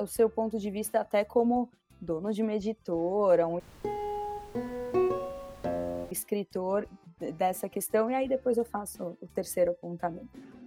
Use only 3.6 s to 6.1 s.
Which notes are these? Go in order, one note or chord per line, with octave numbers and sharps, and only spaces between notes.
G#4
B3
F#4
C#5
F2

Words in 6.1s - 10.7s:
escritor dessa questão, e aí depois eu faço o terceiro apontamento.